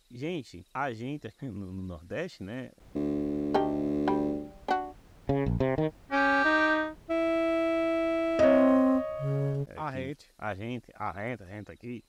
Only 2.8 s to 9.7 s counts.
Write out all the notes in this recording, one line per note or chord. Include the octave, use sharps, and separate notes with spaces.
D2
D#3 A3 G4
G3
D4 F#4
C#3
A#1
C3
D#3
C#4 G4
D#4
E4
C4 C#5 D#5
C#3